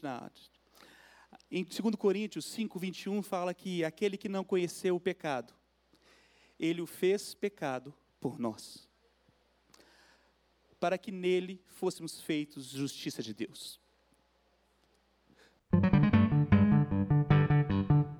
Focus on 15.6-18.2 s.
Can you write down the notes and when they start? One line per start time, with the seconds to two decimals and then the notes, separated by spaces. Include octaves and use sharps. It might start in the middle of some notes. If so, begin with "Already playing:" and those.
15.73 G2 F3
15.83 F#3
15.93 D3 G3
16.03 G#3
16.13 G2 A3
16.32 D3
16.52 G2 G#3
16.72 D3
16.91 G2
17.10 D3
17.30 G2 D3
17.50 D3
17.70 G2
17.90 D3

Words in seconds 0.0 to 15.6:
na arte. Em 2 Coríntios 5, 21, fala que aquele que não conheceu o pecado, ele o fez pecado por nós, para que nele fôssemos feitos justiça de Deus.